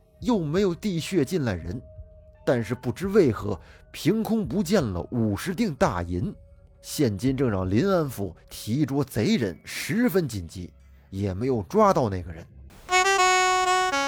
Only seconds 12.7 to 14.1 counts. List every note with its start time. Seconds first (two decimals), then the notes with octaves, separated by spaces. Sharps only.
12.92 F#4
13.04 G4
13.18 F#4
13.66 F#4
13.92 C#4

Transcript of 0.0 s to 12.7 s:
又没有地穴进来人，但是不知为何凭空不见了五十锭大银，现今正让临安府提捉贼人，十分紧急，也没有抓到那个人，